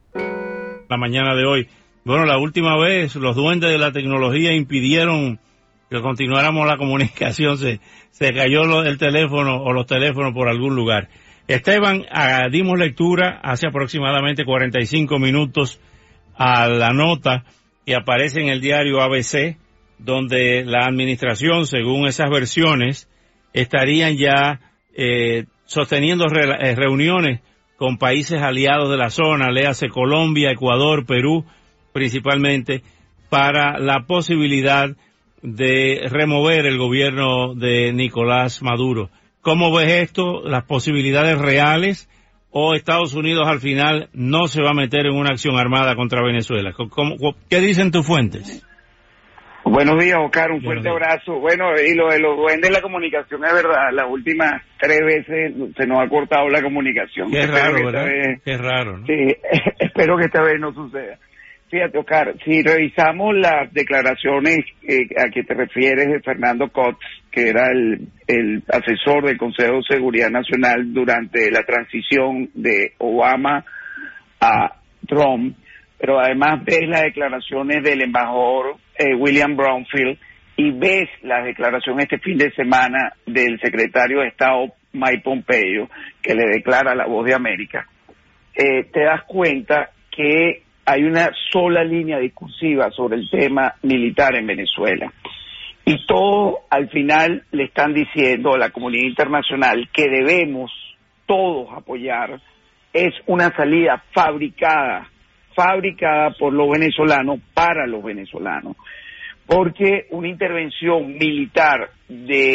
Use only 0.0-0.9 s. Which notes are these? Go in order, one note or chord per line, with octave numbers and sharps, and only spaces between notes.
F#3 G#3 B4 C#7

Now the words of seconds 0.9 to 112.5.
la mañana de hoy. Bueno, la última vez los duendes de la tecnología impidieron que continuáramos la comunicación, se, se cayó el teléfono o los teléfonos por algún lugar. Esteban, ah, dimos lectura hace aproximadamente 45 minutos a la nota que aparece en el diario ABC donde la administración, según esas versiones, estarían ya eh, sosteniendo eh, reuniones con países aliados de la zona, léase Colombia, Ecuador, Perú, principalmente, para la posibilidad de remover el gobierno de Nicolás Maduro. ¿Cómo ves esto? ¿Las posibilidades reales? ¿O Estados Unidos al final no se va a meter en una acción armada contra Venezuela? ¿Qué dicen tus fuentes? Buenos días, Oscar, un fuerte abrazo. Bueno, y lo de los duendes de la comunicación es verdad, las últimas tres veces se nos ha cortado la comunicación. Qué raro, ¿verdad? Qué raro, ¿no? Sí, espero que esta vez no suceda. Fíjate, Oscar, si revisamos las declaraciones eh, a que te refieres de Fernando Kotz, que era el, el asesor del Consejo de Seguridad Nacional durante la transición de Obama a Trump, pero además ves las declaraciones del embajador eh, William Brownfield y ves la declaración este fin de semana del secretario de Estado Mike Pompeo, que le declara la voz de América, eh, te das cuenta que hay una sola línea discursiva sobre el tema militar en Venezuela. Y todo al final le están diciendo a la comunidad internacional que debemos todos apoyar es una salida fabricada fabricada por los venezolanos para los venezolanos. Porque una intervención militar de